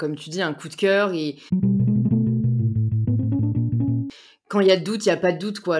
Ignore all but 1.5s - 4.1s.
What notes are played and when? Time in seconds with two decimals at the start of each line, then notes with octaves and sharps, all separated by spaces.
1.52 F#3
1.63 B2 G3
1.79 B2
1.87 G#3
1.95 B2
2.05 G#3
2.11 B2 A3
2.26 B2
2.44 B2
2.59 A2
2.75 A2
2.91 A2
3.07 A2 B3
3.19 A2 C4
3.32 C#4
3.39 A2 D4
3.55 A#2 D4
3.72 A#2
3.80 C#4
3.87 A#2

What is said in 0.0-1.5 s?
comme tu dis, un coup de cœur.